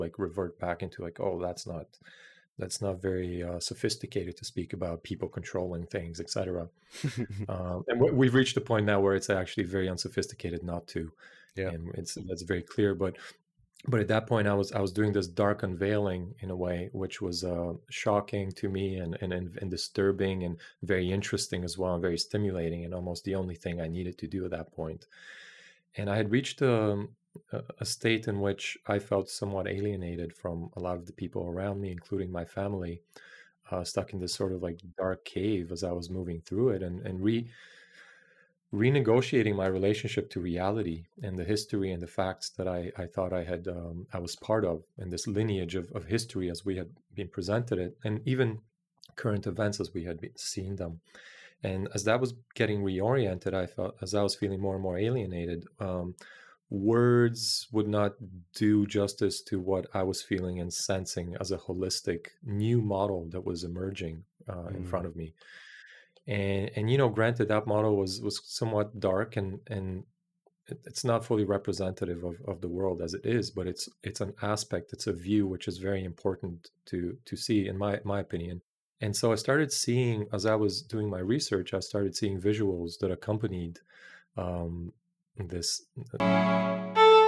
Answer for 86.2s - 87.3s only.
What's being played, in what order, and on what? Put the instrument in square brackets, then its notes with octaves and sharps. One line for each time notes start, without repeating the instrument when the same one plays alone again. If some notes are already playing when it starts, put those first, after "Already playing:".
Already playing: [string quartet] A2 F#3 C#4 E4 G#4
[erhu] A4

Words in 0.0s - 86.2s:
like revert back into like, oh, that's not that's not very uh, sophisticated to speak about people controlling things, etc. um, and we've reached a point now where it's actually very unsophisticated not to. Yeah, and it's that's very clear. But but at that point, I was I was doing this dark unveiling in a way, which was uh, shocking to me and, and and disturbing and very interesting as well, and very stimulating, and almost the only thing I needed to do at that point. And I had reached a, um, a state in which I felt somewhat alienated from a lot of the people around me, including my family, uh, stuck in this sort of like dark cave as I was moving through it, and and re renegotiating my relationship to reality and the history and the facts that I, I thought I had um, I was part of and this lineage of, of history as we had been presented it, and even current events as we had seen them. And as that was getting reoriented, I felt as I was feeling more and more alienated. Um, words would not do justice to what I was feeling and sensing as a holistic new model that was emerging uh, mm. in front of me. And and you know, granted, that model was was somewhat dark and and it's not fully representative of, of the world as it is, but it's it's an aspect, it's a view which is very important to to see, in my my opinion. And so I started seeing, as I was doing my research, I started seeing visuals that accompanied um, this